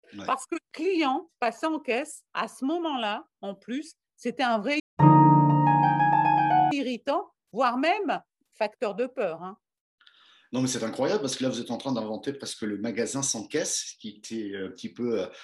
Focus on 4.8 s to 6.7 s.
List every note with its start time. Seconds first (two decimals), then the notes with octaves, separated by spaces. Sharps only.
4.99 D3 F3 A#3 D#4 A#5
5.49 A#5
5.66 G#5
5.83 G5
5.99 G#5
6.12 A5
6.25 G#5
6.37 G5
6.50 F#5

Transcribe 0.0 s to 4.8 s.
Parce que le client passait en caisse, à ce moment-là, en plus, c'était un vrai